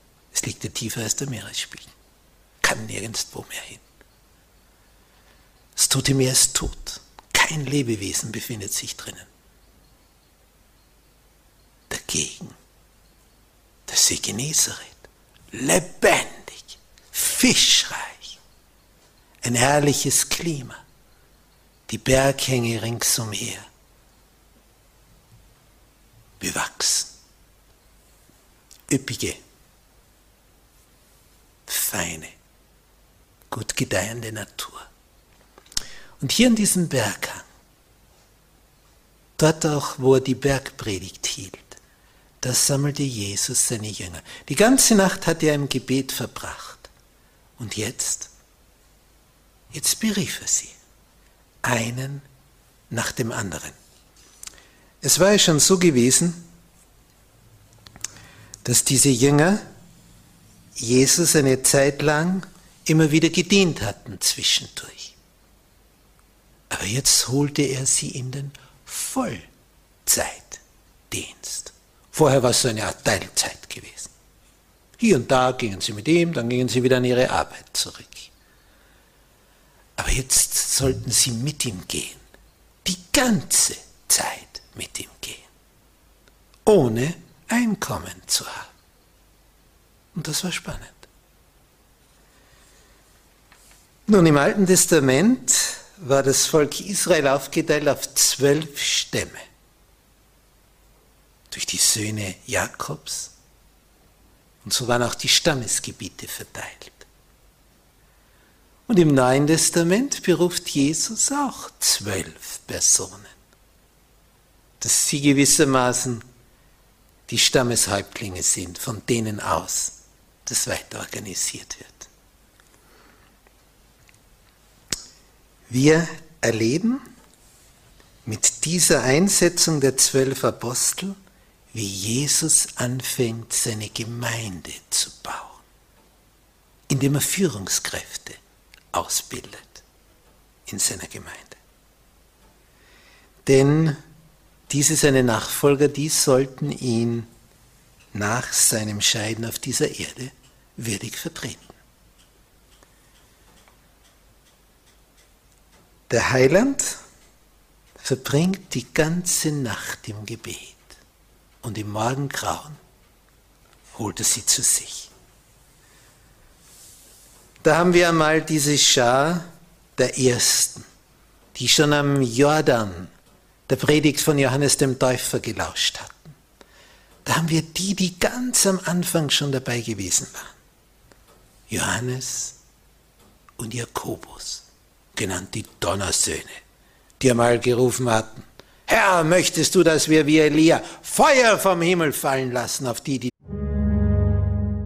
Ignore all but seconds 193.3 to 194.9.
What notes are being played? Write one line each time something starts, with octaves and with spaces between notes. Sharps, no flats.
D2 G2 G#3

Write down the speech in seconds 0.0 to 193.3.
Es liegt ja tiefer als der Meeresspiegel. Kann nirgendwo mehr hin. Das Tote Meer ist tot. Kein Lebewesen befindet sich drinnen. Dagegen der See Genezareth, lebendig, fischreich ein herrliches Klima, die Berghänge ringsumher, bewachsen, üppige, feine, gut gedeihende Natur. Und hier in diesem Berghang, dort auch, wo er die Bergpredigt hielt, da sammelte Jesus seine Jünger. Die ganze Nacht hat er im Gebet verbracht. Und jetzt Jetzt berief er sie, einen nach dem anderen. Es war ja schon so gewesen, dass diese Jünger Jesus eine Zeit lang immer wieder gedient hatten zwischendurch. Aber jetzt holte er sie in den Vollzeitdienst. Vorher war es so eine Art Teilzeit gewesen. Hier und da gingen sie mit ihm, dann gingen sie wieder an ihre Arbeit zurück. Jetzt sollten sie mit ihm gehen. Die ganze Zeit mit ihm gehen. Ohne Einkommen zu haben. Und das war spannend. Nun, im Alten Testament war das Volk Israel aufgeteilt auf zwölf Stämme. Durch die Söhne Jakobs. Und so waren auch die Stammesgebiete verteilt. Und im Neuen Testament beruft Jesus auch zwölf Personen, dass sie gewissermaßen die Stammeshäuptlinge sind, von denen aus das weiter organisiert wird. Wir erleben mit dieser Einsetzung der zwölf Apostel, wie Jesus anfängt, seine Gemeinde zu bauen, indem er Führungskräfte ausbildet in seiner Gemeinde. Denn diese seine Nachfolger, die sollten ihn nach seinem Scheiden auf dieser Erde würdig vertreten. Der Heiland verbringt die ganze Nacht im Gebet und im Morgengrauen holt er sie zu sich. Da haben wir einmal diese Schar der Ersten, die schon am Jordan der Predigt von Johannes dem Täufer gelauscht hatten. Da haben wir die, die ganz am Anfang schon dabei gewesen waren. Johannes und Jakobus genannt die Donnersöhne, die einmal gerufen hatten, Herr, möchtest du, dass wir wie Elia Feuer vom Himmel fallen lassen auf die, die